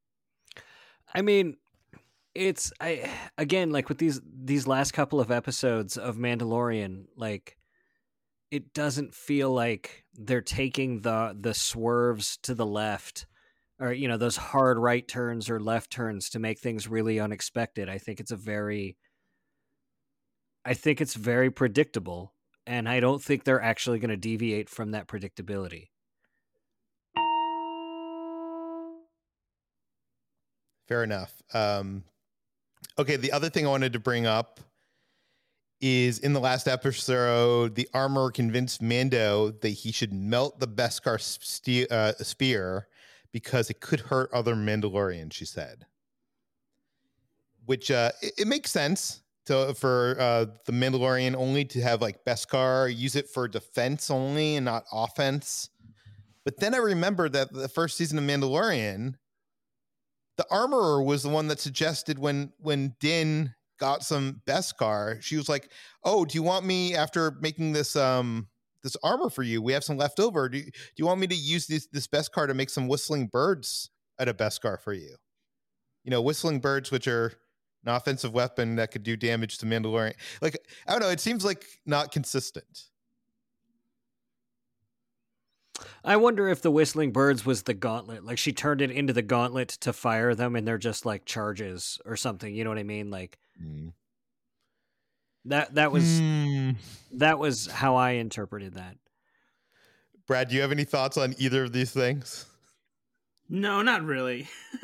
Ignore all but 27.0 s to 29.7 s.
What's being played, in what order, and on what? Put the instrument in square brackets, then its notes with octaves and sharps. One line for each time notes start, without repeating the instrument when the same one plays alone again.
[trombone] E4 [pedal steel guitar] A#5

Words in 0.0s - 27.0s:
I mean, it's I again like with these these last couple of episodes of Mandalorian, like it doesn't feel like they're taking the the swerves to the left or you know those hard right turns or left turns to make things really unexpected. I think it's a very I think it's very predictable and I don't think they're actually going to deviate from that predictability.